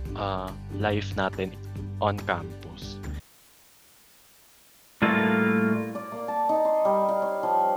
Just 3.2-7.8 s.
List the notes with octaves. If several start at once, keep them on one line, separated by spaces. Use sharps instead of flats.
A2 G3 A#3 F4 F#4 A4
D5
A#3
A5
D#4
C6
G3
F5
C#5
F3